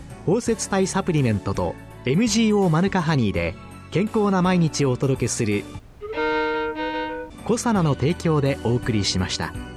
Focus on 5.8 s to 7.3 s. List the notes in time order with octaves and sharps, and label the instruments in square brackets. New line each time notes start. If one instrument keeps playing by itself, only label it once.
[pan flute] G#4
A4
[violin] D#4 [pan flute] A#4
[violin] D#4 [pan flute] B4
[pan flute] B4
B4